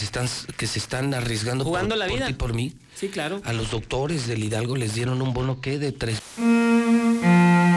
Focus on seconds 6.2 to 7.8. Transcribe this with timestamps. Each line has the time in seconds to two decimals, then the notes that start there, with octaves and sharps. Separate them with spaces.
6.39 A#3
7.23 F3